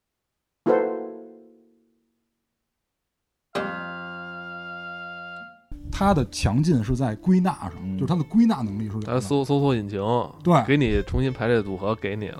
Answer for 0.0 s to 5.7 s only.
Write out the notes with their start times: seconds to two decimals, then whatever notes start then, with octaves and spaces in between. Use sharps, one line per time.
0.66 A#3 E4 F#4 A4 B4 C5
3.55 F2 G3 G#3 F5